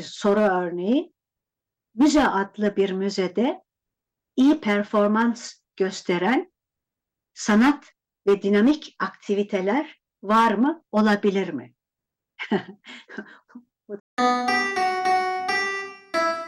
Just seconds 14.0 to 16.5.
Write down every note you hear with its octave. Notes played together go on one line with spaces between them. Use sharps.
B3
G4
F#4
F#4
G4
E4